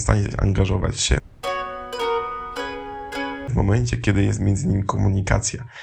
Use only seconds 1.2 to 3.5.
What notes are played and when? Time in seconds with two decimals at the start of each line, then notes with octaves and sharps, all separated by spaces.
1.43 B3 D#4 C#5
1.47 F#4
1.93 B4
1.99 B3 D#4 F#4 A#4
2.56 C#4 G#4 B4
3.12 C#4 G#4 B4